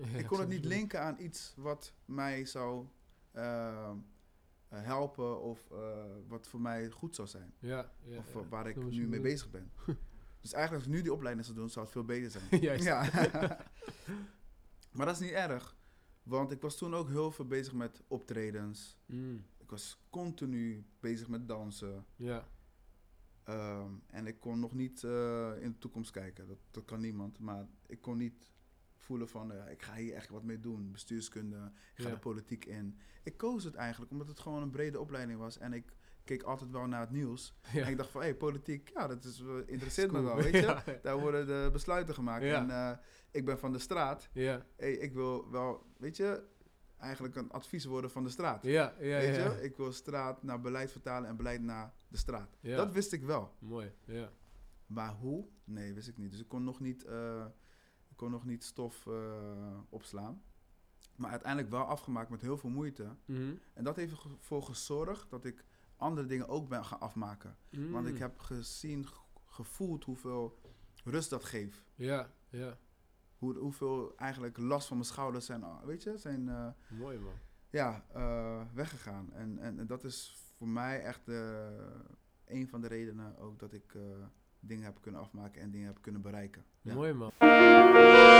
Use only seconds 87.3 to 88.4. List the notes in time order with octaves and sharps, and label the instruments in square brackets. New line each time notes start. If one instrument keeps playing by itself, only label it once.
[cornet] A#3 [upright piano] D#4
[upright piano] F4
F#4
[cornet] A#3 [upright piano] A#4
[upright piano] B4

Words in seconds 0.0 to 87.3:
Ik kon het niet linken aan iets wat mij zou eh, helpen of eh, wat voor mij goed zou zijn. Ja, ja. of ja. eh, waar ik nu mee bezig ben. dus eigenlijk als ik nu die opleiding zou doen, zou het veel beter zijn. Juist. Ja. maar dat is niet erg. Want ik was toen ook heel veel bezig met optredens. Mm. Ik was continu bezig met dansen. Ja, Ehm, en ik kon nog niet eh, in de toekomst kijken. Dat, dat kan niemand. Maar ik kon niet voelen van, ja, ik ga hier echt wat mee doen. Bestuurskunde, ik ga Ja. de politiek in. Ik koos het eigenlijk omdat het gewoon een brede opleiding was. En ik keek altijd wel naar het nieuws. Ja. En ik dacht van, hé, hey, politiek, ja, dat is, wel- interesseert me Cool. wel, weet je. Ja. Daar worden de besluiten gemaakt. Ja. En eh, ik ben van de straat. Ja, Hey, ik wil wel, weet je, eigenlijk een advies worden van de straat. ja, ja. weet ja. je, ik wil straat naar beleid vertalen en beleid naar de straat. Ja. Dat wist ik wel. Mooi, ja. Maar hoe? Nee, wist ik niet. Dus ik kon nog niet, eh, kon nog niet stof eh, opslaan. Maar uiteindelijk wel afgemaakt met heel veel moeite. Mhm. En dat heeft ervoor gezorgd dat ik andere dingen ook ben gaan afmaken. Want ik heb gezien, ge- gevoeld hoeveel rust dat geeft. Ja, ja. Hoe, hoeveel eigenlijk last van mijn schouders zijn, ah, weet je, zijn eh, Mooi, man. ja, eh, weggegaan. En, en, en dat is voor mij echt een van de redenen ook dat ik dingen heb kunnen afmaken en dingen heb kunnen bereiken. Ja. Mooi, man.